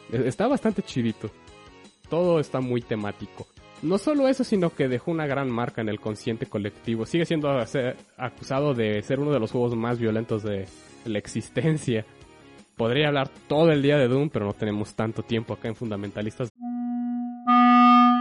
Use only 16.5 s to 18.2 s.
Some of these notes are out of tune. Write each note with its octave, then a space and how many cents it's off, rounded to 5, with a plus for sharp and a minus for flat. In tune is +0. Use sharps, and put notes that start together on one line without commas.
B3 -35
B3 -20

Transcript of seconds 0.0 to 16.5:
Está bastante chidito. Todo está muy temático. No solo eso, sino que dejó una gran marca en el consciente colectivo. Sigue siendo acusado de ser uno de los juegos más violentos de la existencia. Podría hablar todo el día de Doom, pero no tenemos tanto tiempo acá en Fundamentalistas